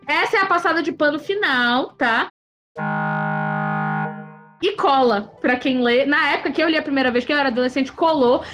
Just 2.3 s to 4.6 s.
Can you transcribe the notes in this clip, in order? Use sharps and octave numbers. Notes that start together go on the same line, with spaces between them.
D#3 G#3